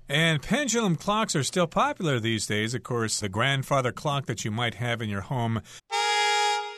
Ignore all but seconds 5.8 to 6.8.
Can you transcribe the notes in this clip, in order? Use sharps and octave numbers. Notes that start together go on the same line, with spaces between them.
G#4 A#4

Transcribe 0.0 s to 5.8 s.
And pendulum clocks are still popular these days. Of course, the grandfather clock that you might have in your home